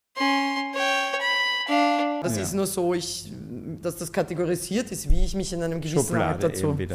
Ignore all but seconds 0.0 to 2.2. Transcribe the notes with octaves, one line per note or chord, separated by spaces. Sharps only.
C#4 C6
C#5 G5
B5
D4 F5